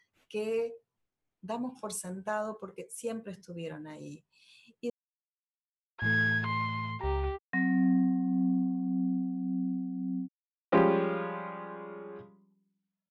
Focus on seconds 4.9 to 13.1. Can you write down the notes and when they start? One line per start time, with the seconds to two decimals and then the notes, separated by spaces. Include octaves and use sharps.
6.02 A2 E3 A3 G#6
6.47 C6
7.01 C#2 G4 A#5
7.53 F#3 C4
10.72 F3 G3 G#3 C#4 F4 G4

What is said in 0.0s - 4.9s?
que damos por sentado porque siempre estuvieron ahí. Y